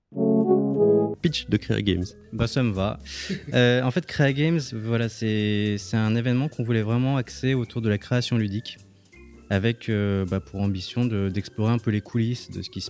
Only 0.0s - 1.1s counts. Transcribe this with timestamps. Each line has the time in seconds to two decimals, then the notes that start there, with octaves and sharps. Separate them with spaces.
0.13 C#3 F#3 A3
0.44 C#3 G#3 F#4
0.75 A2 E3 G#3 G#4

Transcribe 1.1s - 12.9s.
pitch de Crea Games. Bah, ça me va. Euh, en fait, Crea Games, voilà, c'est un événement qu'on voulait vraiment axer autour de la création ludique, avec euh, bah, pour ambition de- d'explorer un peu les coulisses de ce qui se